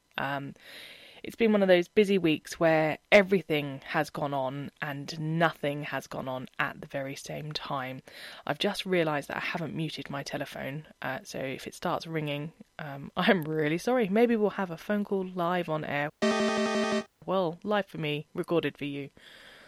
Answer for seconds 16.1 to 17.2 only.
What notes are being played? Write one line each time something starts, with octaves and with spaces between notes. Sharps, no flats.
A3 G4 D#5